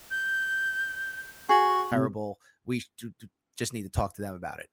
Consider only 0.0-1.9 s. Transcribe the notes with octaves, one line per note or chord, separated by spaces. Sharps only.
G6
F#4 G#4